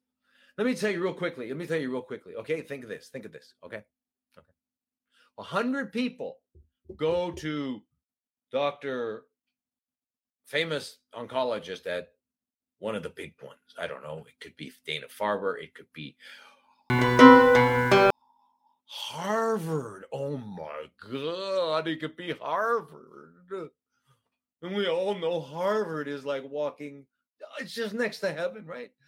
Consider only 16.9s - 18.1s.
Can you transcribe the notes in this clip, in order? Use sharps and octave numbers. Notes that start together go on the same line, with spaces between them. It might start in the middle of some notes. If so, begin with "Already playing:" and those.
Already playing: B2
B4
C4 B4
B2
G3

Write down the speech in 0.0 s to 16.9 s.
Let me tell you real quickly. Let me tell you real quickly. Okay, think of this. Think of this. Okay, okay. A hundred people go to Doctor famous oncologist at one of the big ones. I don't know. It could be Dana Farber. It could be